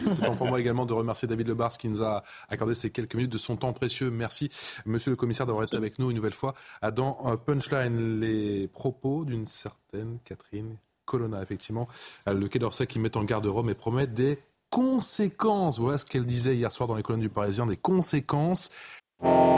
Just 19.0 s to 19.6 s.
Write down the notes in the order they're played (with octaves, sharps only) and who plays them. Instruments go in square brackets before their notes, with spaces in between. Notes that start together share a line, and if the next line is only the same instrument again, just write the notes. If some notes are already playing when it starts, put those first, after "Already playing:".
[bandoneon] F2 C3 D#3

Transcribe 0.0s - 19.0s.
Le temps pour moi également de remercier David Lebars qui nous a accordé ces quelques minutes de son temps précieux. Merci, monsieur le commissaire, d'avoir été avec nous une nouvelle fois. Dans Punchline, les propos d'une certaine Catherine Colonna, effectivement, euh, le Quai d'Orsay qui met en garde Rome et promet des conséquences. Voilà ce qu'elle disait hier soir dans les colonnes du Parisien, des conséquences